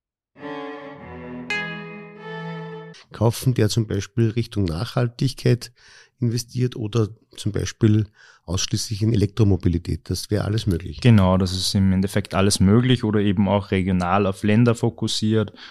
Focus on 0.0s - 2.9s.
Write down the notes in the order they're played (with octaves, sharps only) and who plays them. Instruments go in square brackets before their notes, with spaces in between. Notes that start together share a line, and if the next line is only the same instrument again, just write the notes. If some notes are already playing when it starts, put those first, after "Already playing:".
[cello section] D3 C#4
E2 B2
[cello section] E3 G#3 [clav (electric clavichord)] G#4
[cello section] E3 A4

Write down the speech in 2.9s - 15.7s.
kaufen, der zum Beispiel Richtung Nachhaltigkeit investiert oder zum Beispiel ausschließlich in Elektromobilität. Das wäre alles möglich. Genau, das ist im Endeffekt alles möglich oder eben auch regional auf Länder fokussiert